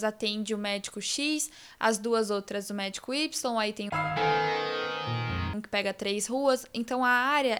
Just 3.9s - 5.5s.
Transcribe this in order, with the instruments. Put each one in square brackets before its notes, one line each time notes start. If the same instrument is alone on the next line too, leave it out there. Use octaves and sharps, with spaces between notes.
[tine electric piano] G1 B5 G#6 [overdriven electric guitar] D#3 [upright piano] F5 E6 C7
[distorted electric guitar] D#3 [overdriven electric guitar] B3 C5 [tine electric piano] A4 [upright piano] G#5
[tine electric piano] A#2
[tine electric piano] A#1 F2 [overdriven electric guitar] G#3 D#4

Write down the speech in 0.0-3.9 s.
atende o médico X, as duas outras o médico Y, aí tem